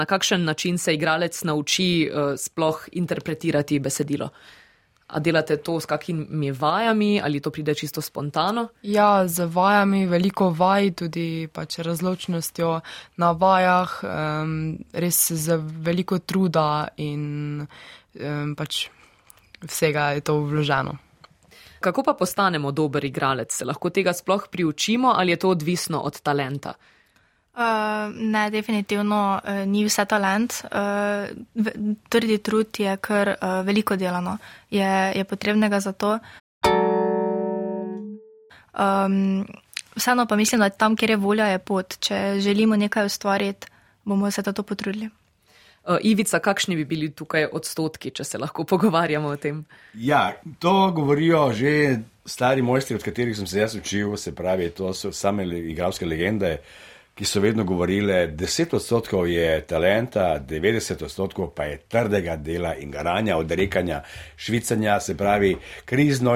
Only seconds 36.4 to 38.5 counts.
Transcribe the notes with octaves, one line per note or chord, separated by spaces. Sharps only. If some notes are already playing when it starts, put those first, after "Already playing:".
F#3 G#3 A4 D5 A#5